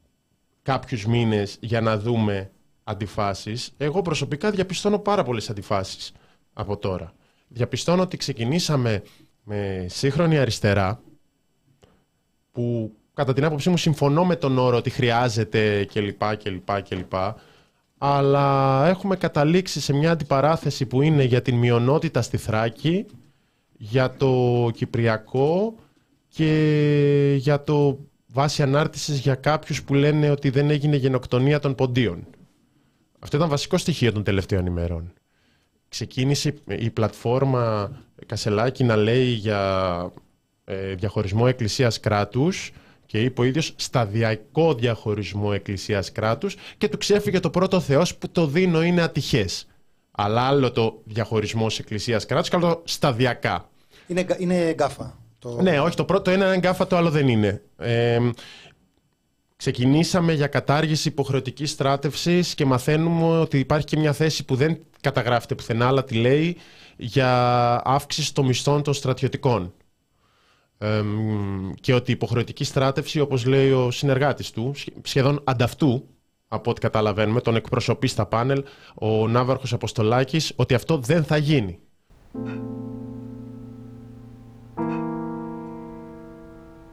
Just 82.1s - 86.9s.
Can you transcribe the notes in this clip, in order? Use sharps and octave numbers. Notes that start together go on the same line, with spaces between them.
A#2 A3 C4
E3 A#3 E4